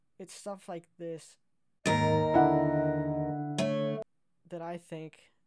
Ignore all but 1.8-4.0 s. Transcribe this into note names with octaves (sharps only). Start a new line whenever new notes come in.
D#2 G#2 D#3 A#4 D#5 A6
D3 D4 E4 F#5
A3 C#5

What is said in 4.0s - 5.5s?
that I think